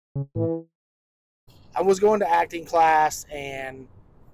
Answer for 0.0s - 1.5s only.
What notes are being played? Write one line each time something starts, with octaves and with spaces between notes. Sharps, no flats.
C#3
A2 E3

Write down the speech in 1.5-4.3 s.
I was going to acting class and